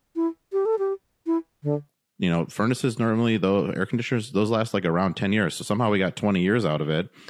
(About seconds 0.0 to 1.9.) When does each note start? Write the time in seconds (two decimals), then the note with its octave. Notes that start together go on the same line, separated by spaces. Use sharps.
0.16 E4
0.53 G4
0.66 A4
0.79 G4
1.27 E4
1.63 D3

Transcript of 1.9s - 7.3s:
you know furnaces normally though air conditioners those last like around 10 years. So somehow we got 20 years out of it